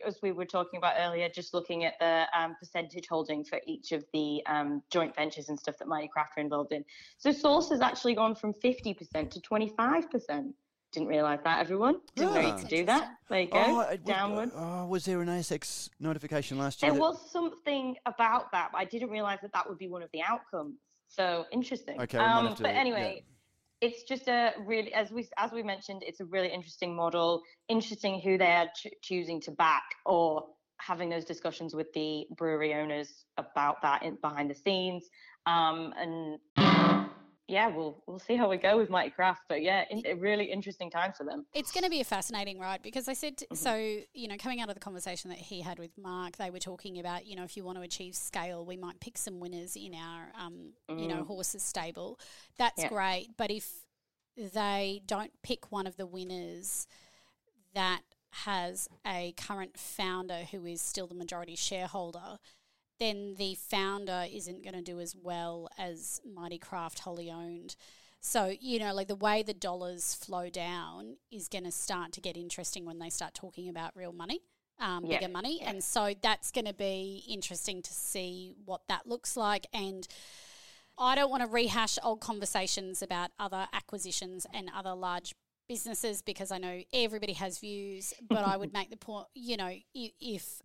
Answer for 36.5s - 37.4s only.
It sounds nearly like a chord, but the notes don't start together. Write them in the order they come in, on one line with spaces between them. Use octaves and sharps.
C#3 G3 F3 D4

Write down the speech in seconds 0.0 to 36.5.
as we were talking about earlier, just looking at the um, percentage holding for each of the um, joint ventures and stuff that Mighty Craft are involved in. So Source has actually gone from 50% to 25%. Didn't realise that, everyone. Didn't know Ah. you could do that. There you go. Oh, Downward. Oh, was there an ASX notification last year? There that- was something about that, but I didn't realise that that would be one of the outcomes. So interesting. Okay, um, have to- but anyway, it's just a really, as we as we mentioned, it's a really interesting model. Interesting who they are ch- choosing to back or having those discussions with the brewery owners about that in, behind the scenes. Um, and